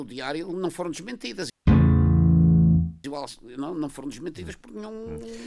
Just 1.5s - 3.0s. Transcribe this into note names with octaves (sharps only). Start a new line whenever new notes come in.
A1 E2 C#3 A3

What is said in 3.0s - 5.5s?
Igual, não, não foram desmentidas por nenhum.